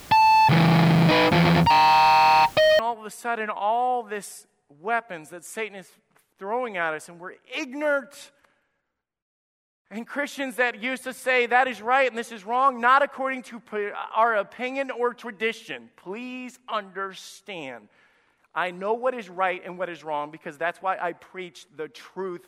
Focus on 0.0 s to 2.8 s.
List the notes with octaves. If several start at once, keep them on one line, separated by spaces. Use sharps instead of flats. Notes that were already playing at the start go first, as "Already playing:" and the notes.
A5
C#2 E3
D#4 B4
E2 F3
G5 A#5
D#5